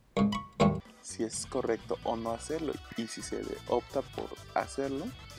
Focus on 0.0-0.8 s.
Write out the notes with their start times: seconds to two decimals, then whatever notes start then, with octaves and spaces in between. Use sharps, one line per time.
0.17 C2 G#2
0.33 B5 C#6
0.60 D#2 A2 F#3 G3 A3 C4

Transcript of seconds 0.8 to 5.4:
si es correcto o no hacerlo. Y si se opta por hacerlo,